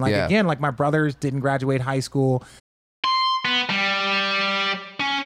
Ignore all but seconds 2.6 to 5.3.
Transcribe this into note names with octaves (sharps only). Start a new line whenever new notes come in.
C6
B3
G3
C#4